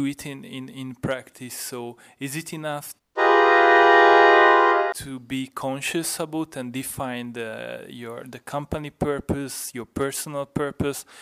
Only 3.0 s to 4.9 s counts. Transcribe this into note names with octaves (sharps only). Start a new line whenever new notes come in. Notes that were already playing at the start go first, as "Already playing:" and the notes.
F4 G4 G#4 B4 D#5 A#5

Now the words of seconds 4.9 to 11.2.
to be conscious about and define the, your the company purpose, your personal purpose,